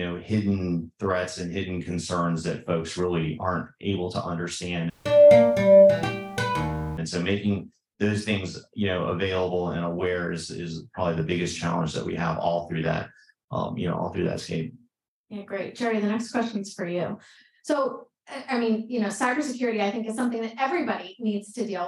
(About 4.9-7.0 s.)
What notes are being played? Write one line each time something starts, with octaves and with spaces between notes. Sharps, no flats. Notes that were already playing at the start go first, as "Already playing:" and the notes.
D4
A#3
G3
E3
G4
B4
D#2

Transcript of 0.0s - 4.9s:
know, hidden threats and hidden concerns that folks really aren't able to understand.